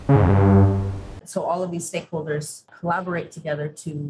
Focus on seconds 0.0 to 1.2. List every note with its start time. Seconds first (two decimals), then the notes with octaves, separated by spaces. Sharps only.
0.09 C#3
0.16 G#2
0.23 F2
0.29 G2